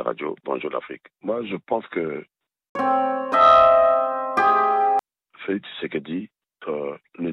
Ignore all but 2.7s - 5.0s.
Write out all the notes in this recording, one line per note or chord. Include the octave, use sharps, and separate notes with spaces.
C4 C#5
C5 D#5 E5 A5
G4 G#4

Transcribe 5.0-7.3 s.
Félix Tshisekedi euh, ne